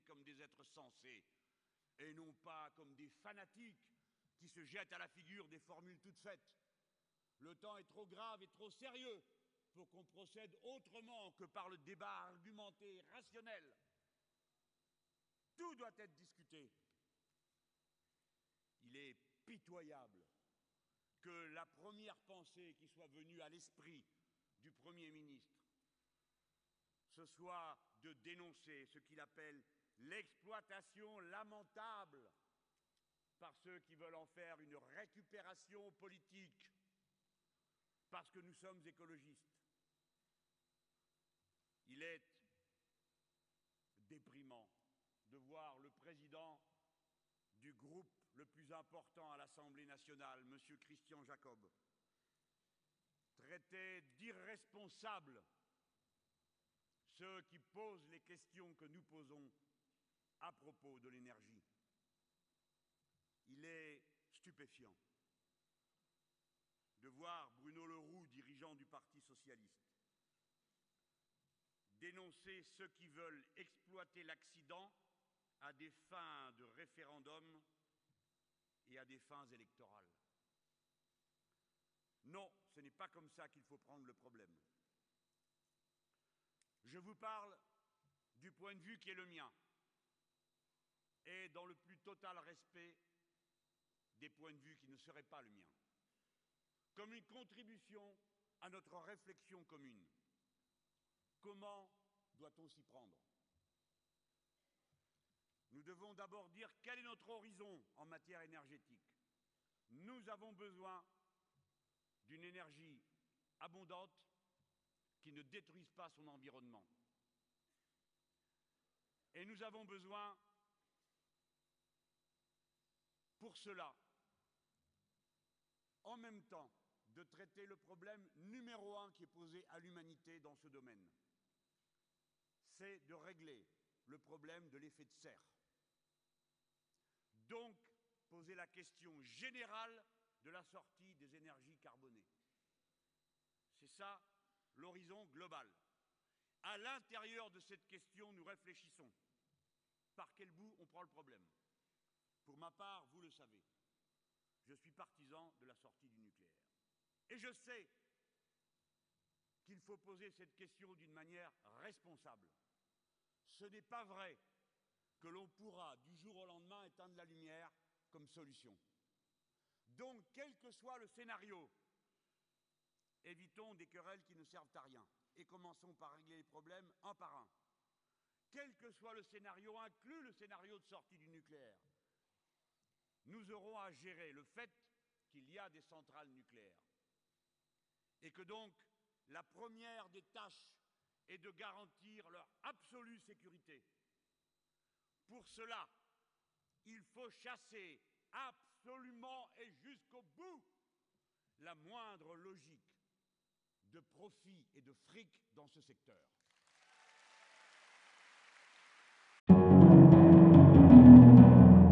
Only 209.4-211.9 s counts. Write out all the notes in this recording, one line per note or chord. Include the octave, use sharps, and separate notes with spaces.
F#2 F#3
C#3
E3
C#3
F#2 E3
F#2
C#3
E2 C#4
B3
B2
B3
B2
A#3
E2 F#3
E2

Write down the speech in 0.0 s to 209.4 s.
comme des êtres sensés et non pas comme des fanatiques qui se jettent à la figure des formules toutes faites. Le temps est trop grave et trop sérieux pour qu'on procède autrement que par le débat argumenté rationnel. Tout doit être discuté. Il est pitoyable que la première pensée qui soit venue à l'esprit du Premier ministre, ce soit de dénoncer ce qu'il appelle l'exploitation lamentable par ceux qui veulent en faire une récupération politique, parce que nous sommes écologistes. Il est déprimant de voir le président du groupe le plus important à l'Assemblée nationale, M. Christian Jacob, traiter d'irresponsables ceux qui posent les questions que nous posons à propos de l'énergie. Il est stupéfiant de voir Bruno Leroux, dirigeant du Parti socialiste, dénoncer ceux qui veulent exploiter l'accident à des fins de référendum et à des fins électorales. Non, ce n'est pas comme ça qu'il faut prendre le problème. Je vous parle du point de vue qui est le mien et dans le plus total respect des points de vue qui ne seraient pas le mien, comme une contribution à notre réflexion commune. Comment doit-on s'y prendre? Nous devons d'abord dire quel est notre horizon en matière énergétique. Nous avons besoin d'une énergie abondante qui ne détruise pas son environnement. Et nous avons besoin, pour cela, en même temps, de traiter le problème numéro un qui est posé à l'humanité dans ce domaine. C'est de régler le problème de l'effet de serre. Donc, poser la question générale de la sortie des énergies carbonées. C'est ça l'horizon global. À l'intérieur de cette question, nous réfléchissons. Par quel bout on prend le problème? Pour ma part, vous le savez, je suis partisan de la sortie du nucléaire. Et je sais qu'il faut poser cette question d'une manière responsable. Ce n'est pas vrai que l'on pourra du jour au lendemain éteindre la lumière comme solution. Donc, quel que soit le scénario, évitons des querelles qui ne servent à rien et commençons par régler les problèmes un par un. Quel que soit le scénario, inclus le scénario de sortie du nucléaire, nous aurons à gérer le fait qu'il y a des centrales nucléaires et que donc la première des tâches est de garantir leur absolue sécurité. Pour cela, il faut chasser absolument et jusqu'au bout la moindre logique de profit et de fric dans ce secteur.